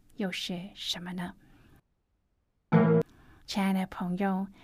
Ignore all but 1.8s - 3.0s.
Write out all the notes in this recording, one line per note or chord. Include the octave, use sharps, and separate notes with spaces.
A2 E3 A#3